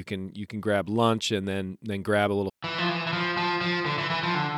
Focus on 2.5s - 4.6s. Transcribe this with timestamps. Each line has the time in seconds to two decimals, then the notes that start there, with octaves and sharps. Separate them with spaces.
2.64 E3
2.78 F3
2.89 E3
3.07 E3
3.13 F3
3.37 F3
3.61 F3
3.86 D3
3.98 E3
4.10 E3
4.23 F3
4.35 D3